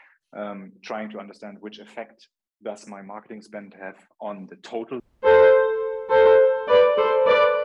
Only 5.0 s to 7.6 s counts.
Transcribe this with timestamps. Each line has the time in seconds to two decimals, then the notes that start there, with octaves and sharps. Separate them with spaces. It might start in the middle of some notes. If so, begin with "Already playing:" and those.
5.23 A4 C5
6.10 A4 C5
6.68 B4 D5
6.97 A4 C5
7.26 B4 D5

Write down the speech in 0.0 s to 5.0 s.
um, trying to understand which effect does my marketing spend have on the total